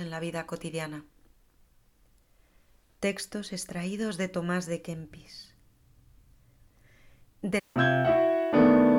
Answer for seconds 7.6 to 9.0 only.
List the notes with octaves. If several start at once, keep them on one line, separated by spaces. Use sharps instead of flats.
C3 F4 E6 G6 G#6
E4 F#4 E5 F#5
D#3 A3 B3 D4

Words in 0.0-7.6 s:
en la vida cotidiana. Textos extraídos de Tomás de Kempis. De